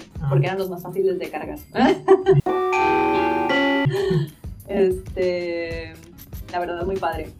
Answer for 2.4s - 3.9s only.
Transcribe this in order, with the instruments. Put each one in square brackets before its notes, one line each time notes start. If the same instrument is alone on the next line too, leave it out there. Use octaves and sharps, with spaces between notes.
[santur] F#4 D6
[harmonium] E2 G5 [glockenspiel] A5 D7 D#7
[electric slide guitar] F4 G4 G#5
[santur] C#4 [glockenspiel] B6 F#7